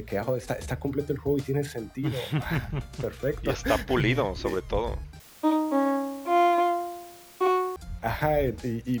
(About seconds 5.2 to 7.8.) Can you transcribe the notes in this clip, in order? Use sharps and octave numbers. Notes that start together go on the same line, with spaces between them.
D#4
C#4
F4
F#4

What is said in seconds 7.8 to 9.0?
Ajá, y,